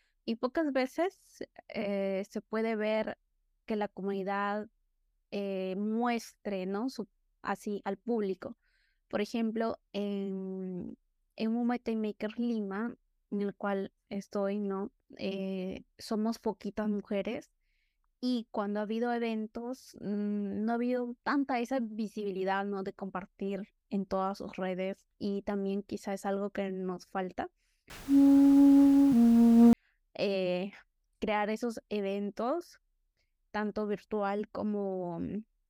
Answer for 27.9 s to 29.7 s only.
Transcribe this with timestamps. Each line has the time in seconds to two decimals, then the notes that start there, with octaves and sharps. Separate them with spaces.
28.08 C#4
29.13 A#3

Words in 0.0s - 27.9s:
Y pocas veces eh, se puede ver que la comunidad eh, muestre, ¿no? Su, así al público. Por ejemplo, en, en un Maker Lima, en el cual estoy, ¿no? Eh, somos poquitas mujeres y cuando ha habido eventos mm, no ha habido tanta esa visibilidad, ¿no? De compartir en todas sus redes y también quizá es algo que nos falta,